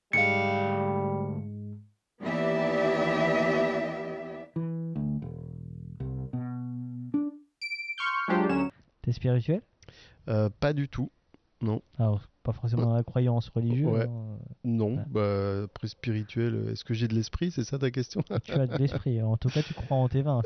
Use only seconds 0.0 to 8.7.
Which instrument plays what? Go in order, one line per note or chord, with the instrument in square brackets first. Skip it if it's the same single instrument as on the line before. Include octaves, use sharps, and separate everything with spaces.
[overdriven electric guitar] D2 F5 [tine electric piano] G#2 G#3 [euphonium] G3 [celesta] C#7
[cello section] D#2 E3 B3 G4 D5 E5
[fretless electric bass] E3
D2
E1
C2
B2
D4
[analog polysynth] D7
C6 C#6 F6 G6
F#3 G#3 D4 F4 G4 C5
D2 F#3 C#4 C#5 E7